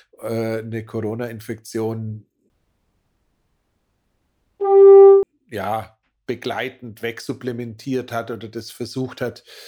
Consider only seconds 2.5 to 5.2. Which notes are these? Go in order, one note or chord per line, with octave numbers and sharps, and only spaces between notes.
G4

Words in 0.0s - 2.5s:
äh, eine Corona-Infektion